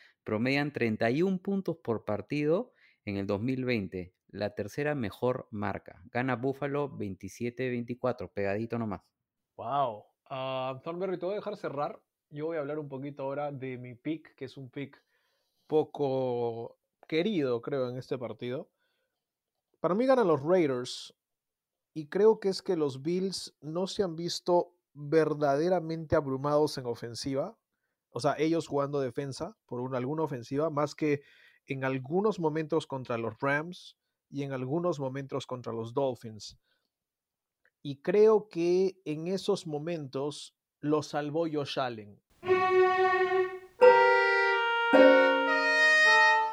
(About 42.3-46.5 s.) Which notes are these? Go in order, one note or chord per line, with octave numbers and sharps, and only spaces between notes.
F#4
G4 A#4 B4 A#5
C#4 F#4 C5 D5
D#5
A4